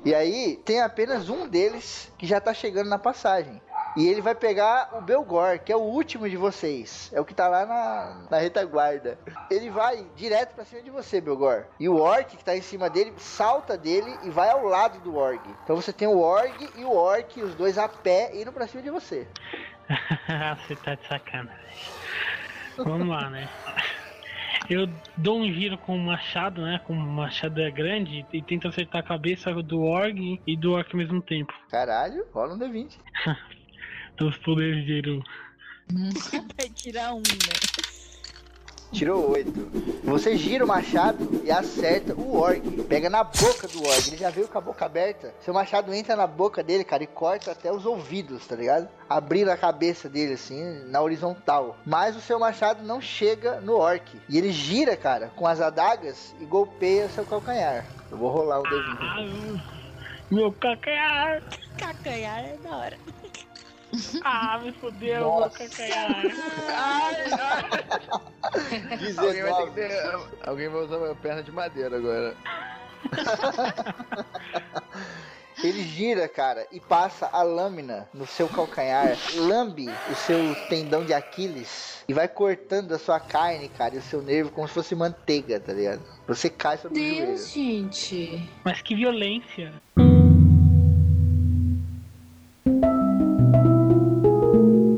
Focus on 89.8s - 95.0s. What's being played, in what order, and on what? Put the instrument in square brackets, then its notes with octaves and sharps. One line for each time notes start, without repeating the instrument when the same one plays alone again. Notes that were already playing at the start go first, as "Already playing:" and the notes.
[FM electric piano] F2 A2 D3 D#3 B3
[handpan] C4
E5
G3
D#4
B2
E5
E4
F4
G#4
A#4
A3
F#4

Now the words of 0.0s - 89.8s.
E aí tem apenas um deles que já tá chegando na passagem. E ele vai pegar o Belgor, que é o último de vocês. É o que tá lá na, na retaguarda. Ele vai direto pra cima de você, Belgor. E o Orc que tá em cima dele salta dele e vai ao lado do Orc. Então você tem o Orc e o Orc, os dois a pé, indo pra cima de você. Você tá de sacanagem. Vamos lá, né? Eu dou um giro com o machado, né? Como o machado é grande, e tento acertar a cabeça do Org e do Orc ao mesmo tempo. Caralho, rola um D20. Dos poderes de Eru. Vai tirar um, né? Tirou 8. Você gira o machado e acerta o orc. Pega na boca do orc. Ele já veio com a boca aberta. Seu machado entra na boca dele, cara, e corta até os ouvidos, tá ligado? Abrindo a cabeça dele, assim, na horizontal. Mas o seu machado não chega no orc. E ele gira, cara, com as adagas e golpeia seu calcanhar. Eu vou rolar o D20. Ah, meu calcanhar! Cacanhar é da hora. Ah, me Nossa. calcanhar! Alguém vai ter que 19. ter. Alguém vai usar uma perna de madeira agora. Ele gira, cara, e passa a lâmina no seu calcanhar, lambe o seu tendão de Aquiles e vai cortando a sua carne, cara, e o seu nervo como se fosse manteiga, tá ligado? Você cai sobre o joelho. Deus, gente. Mas que violência!